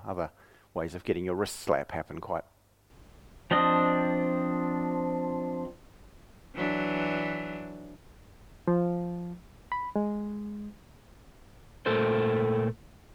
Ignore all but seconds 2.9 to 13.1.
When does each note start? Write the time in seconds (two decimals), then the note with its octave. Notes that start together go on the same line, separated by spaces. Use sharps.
3.51 F3 C4 D4 D#5
6.55 E3 F#3 D4
8.68 F3
9.72 B5
9.96 G#3
11.86 A#2 A3 A4 A#4 C5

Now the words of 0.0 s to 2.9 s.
Other ways of getting your wrist slap happen quite